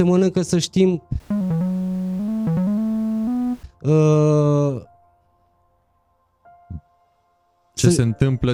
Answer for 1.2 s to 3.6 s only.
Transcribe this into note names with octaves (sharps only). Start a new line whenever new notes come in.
G#3
F#3
E3
F#3
G#3
A3
E3
F#3
G#3
A3
B3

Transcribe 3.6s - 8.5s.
uh, ce să... se întâmplă